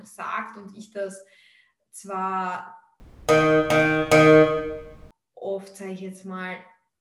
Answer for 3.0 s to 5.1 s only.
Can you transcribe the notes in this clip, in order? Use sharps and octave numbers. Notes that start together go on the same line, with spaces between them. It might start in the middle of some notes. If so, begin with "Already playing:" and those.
D#3
D#3
D#3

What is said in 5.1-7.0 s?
oft, sage ich jetzt mal,